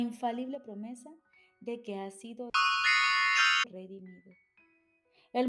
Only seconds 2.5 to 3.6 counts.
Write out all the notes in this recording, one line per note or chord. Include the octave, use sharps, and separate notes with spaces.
C#6 D#6 E6 F#6 D#7
F#6 A6 A#6 C7 C#7 D#7
D#6
E6 F6 G6 A6 D#7 F7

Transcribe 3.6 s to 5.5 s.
redimido. El